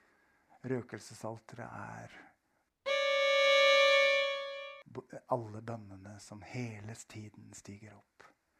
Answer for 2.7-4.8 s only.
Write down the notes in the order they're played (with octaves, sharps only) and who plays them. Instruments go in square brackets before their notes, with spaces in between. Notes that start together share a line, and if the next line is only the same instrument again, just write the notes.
[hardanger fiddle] C#5 D5